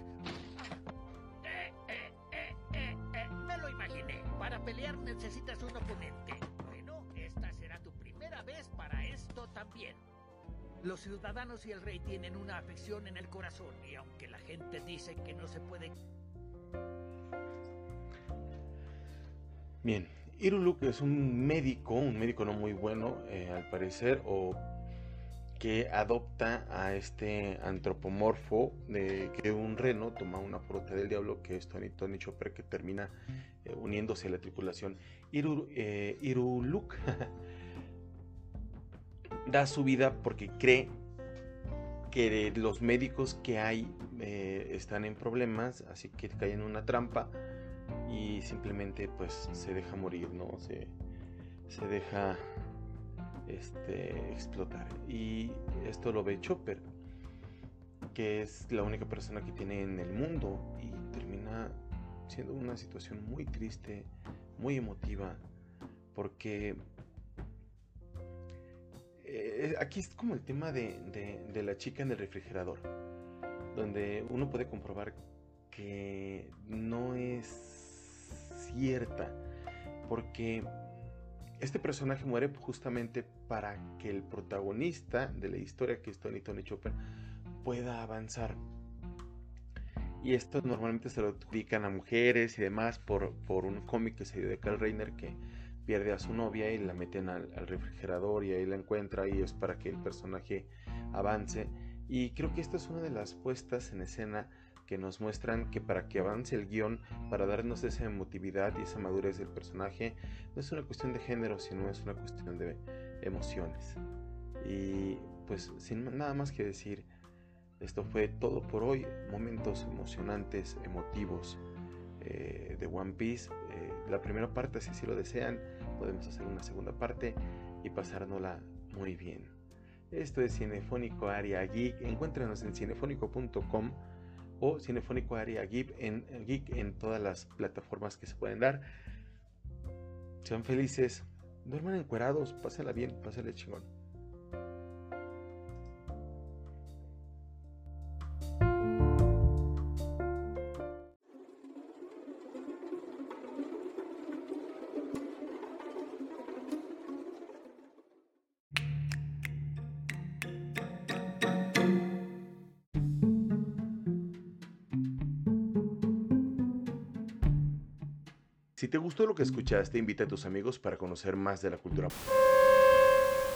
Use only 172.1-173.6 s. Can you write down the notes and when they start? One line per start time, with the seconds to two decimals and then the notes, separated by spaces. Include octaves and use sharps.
172.29 C5 C#5